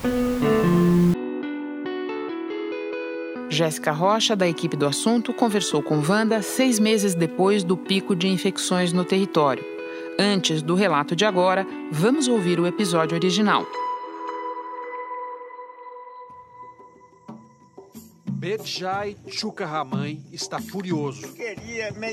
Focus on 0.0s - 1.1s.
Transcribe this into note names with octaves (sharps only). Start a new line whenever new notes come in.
B3
D3 A3
F3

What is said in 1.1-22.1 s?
Jéssica Rocha, da equipe do assunto, conversou com Wanda seis meses depois do pico de infecções no território. Antes do relato de agora, vamos ouvir o episódio original. Bedjai Chukahamãe está furioso.